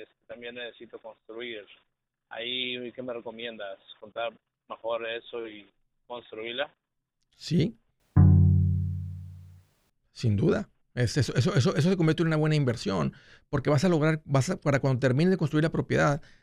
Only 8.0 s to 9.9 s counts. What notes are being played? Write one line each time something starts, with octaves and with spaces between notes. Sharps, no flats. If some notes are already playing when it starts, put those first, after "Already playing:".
F#2 D3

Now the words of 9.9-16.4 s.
sin duda. Es eso, eso, eso, eso se convierte en una buena inversión porque vas a lograr, vas a- para cuando termines de construir la propiedad,